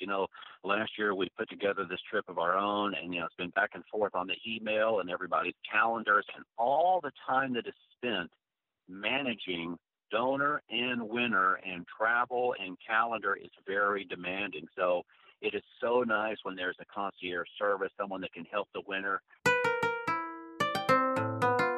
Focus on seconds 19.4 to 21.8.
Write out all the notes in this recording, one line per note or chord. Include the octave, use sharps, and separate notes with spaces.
B4
A#4
A#4
E4
D5
G5
C4
A2
B3
F4